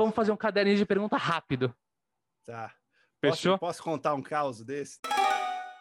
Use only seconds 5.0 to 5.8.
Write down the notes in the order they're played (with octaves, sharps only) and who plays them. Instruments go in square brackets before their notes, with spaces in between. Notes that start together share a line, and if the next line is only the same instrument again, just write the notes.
[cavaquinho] E5
G#5
G4
D#5
F#5